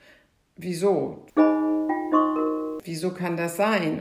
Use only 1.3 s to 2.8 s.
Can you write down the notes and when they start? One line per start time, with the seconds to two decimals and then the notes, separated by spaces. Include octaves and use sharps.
1.37 D#4 G#4 C5 D#5 G#5 B5
1.89 F4 G5
2.12 D#4 C5 D#5 C6 C#6 D#6
2.36 F#4 A#4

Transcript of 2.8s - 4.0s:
Wieso kann das sein?